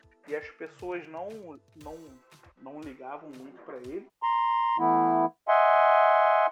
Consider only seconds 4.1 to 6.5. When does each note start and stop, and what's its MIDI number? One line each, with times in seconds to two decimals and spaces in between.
4.23 4.77 82
4.23 4.77 84
4.79 5.26 52
4.79 5.26 57
4.79 5.26 59
4.79 5.26 64
5.48 6.47 75
5.48 6.47 76
5.48 6.47 78
5.48 6.47 80
5.48 6.47 84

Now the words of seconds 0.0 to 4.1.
E as pessoas não, não, não ligavam muito para ele.